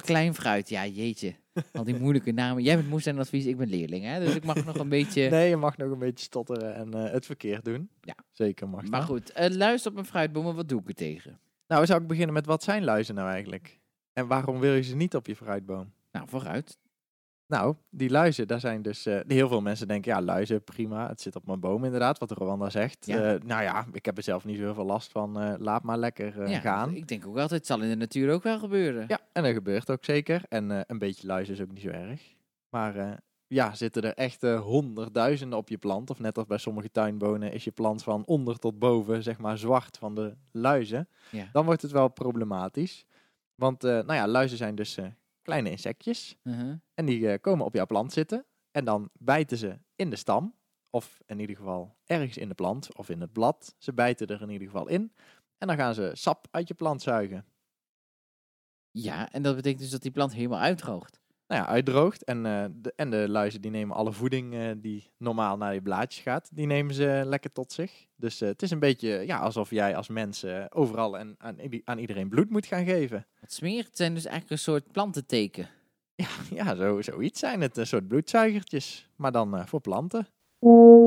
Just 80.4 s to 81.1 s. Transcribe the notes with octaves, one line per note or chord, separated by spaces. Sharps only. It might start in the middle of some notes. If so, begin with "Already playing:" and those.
A#3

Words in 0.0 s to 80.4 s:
Een klein fruit, ja, jeetje. Al die moeilijke namen. Jij bent moestuinadvies, ik ben leerling, hè? Dus ik mag nog een beetje... Nee, je mag nog een beetje stotteren en eh, het verkeerd doen. Ja. Zeker mag Maar goed, eh, luister op mijn fruitbomen, wat doe ik er tegen? Nou, zou ik beginnen met wat zijn luizen nou eigenlijk? En waarom wil je ze niet op je fruitboom? Nou, vooruit. Nou, die luizen, daar zijn dus... eh, heel veel mensen denken, ja, luizen, prima. Het zit op mijn boom inderdaad, wat Rwanda zegt. Ja. Eh, nou ja, ik heb er zelf niet zo heel veel last van. eh, laat maar lekker ja, gaan. Ik denk ook altijd, het zal in de natuur ook wel gebeuren. Ja, en dat gebeurt ook zeker. En een beetje luizen is ook niet zo erg. Maar ja, zitten er echt eh, honderdduizenden op je plant. Of net als bij sommige tuinbonen is je plant van onder tot boven, zeg maar, zwart van de luizen. Ja. Dan wordt het wel problematisch. Want, nou ja, luizen zijn dus kleine insectjes. Uh-huh. En die eh, komen op jouw plant zitten. En dan bijten ze in de stam. Of in ieder geval ergens in de plant of in het blad. Ze bijten er in ieder geval in. En dan gaan ze sap uit je plant zuigen. Ja, en dat betekent dus dat die plant helemaal uitdroogt. Nou ja, uitdroogt. En, eh, de, en de luizen die nemen alle voeding eh, die normaal naar je blaadjes gaat, die nemen ze lekker tot zich. Dus eh, het is een beetje ja, alsof jij als mens overal en aan, aan iedereen bloed moet gaan geven. Het zijn dus eigenlijk een soort plantenteken. Ja, zo, zoiets zijn het. Een soort bloedzuigertjes, maar dan voor planten.